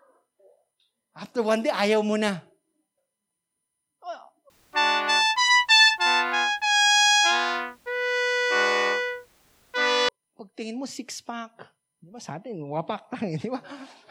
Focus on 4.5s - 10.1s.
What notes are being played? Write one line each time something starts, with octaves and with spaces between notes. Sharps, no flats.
G#3 D4 F#4 A5
A5
B5
A5
B3 F4 A5
G#5
G#5
B3 F4
B4
G#3 D4 F#4
B3 D4 B4